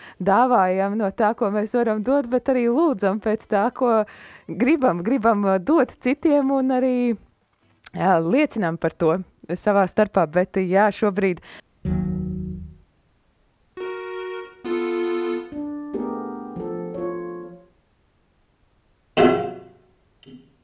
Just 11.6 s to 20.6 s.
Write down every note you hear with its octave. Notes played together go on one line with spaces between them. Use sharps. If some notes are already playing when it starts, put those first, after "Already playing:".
F1 D#2 D#3 F#3
F#4 A#4
B3 F4 A4
D4
A3 B3 G4 G#4 A#4
F3 A4
F4 C#5
F2 G#2 C3 F3 F#3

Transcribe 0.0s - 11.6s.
dāvājam no tā, ko mēs varam dot, bet arī lūdzam pēc tā, ko gribam, gribam dot citiem un arī liecinām par to savā starpā, bet jā, šobrīd